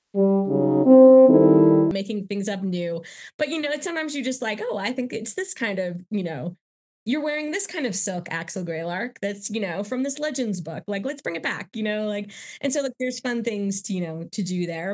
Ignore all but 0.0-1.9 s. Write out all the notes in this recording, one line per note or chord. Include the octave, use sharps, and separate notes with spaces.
G3
C#3 F#3 D#4
C4
D#3 G3 D#4 E4 A4